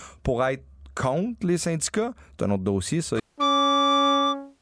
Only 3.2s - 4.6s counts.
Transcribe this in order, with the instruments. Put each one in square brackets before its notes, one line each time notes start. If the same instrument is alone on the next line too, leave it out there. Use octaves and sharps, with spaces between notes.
[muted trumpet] C#4 [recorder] D6